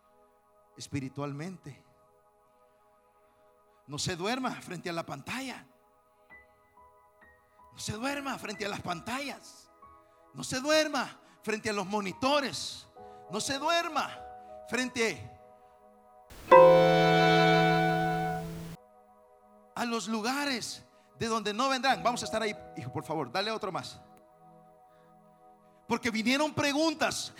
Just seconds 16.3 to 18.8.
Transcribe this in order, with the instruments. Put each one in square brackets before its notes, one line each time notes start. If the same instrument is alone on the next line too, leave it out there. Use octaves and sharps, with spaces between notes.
[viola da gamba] E3 E4 A4 [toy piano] F#4 A#5 B5 [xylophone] C5 [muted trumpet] F#5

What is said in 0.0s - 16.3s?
espiritualmente. No se duerma frente a la pantalla. No se duerma frente a las pantallas. No se duerma frente a los monitores. No se duerma frente